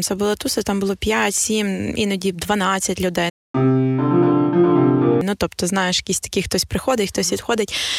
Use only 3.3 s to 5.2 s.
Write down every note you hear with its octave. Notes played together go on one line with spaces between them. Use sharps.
C3
D3
F3
D3
F3
D3
C3
A#2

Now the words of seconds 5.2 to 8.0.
Ну тобто, знаєш, якісь такі хтось приходить, хтось відходить.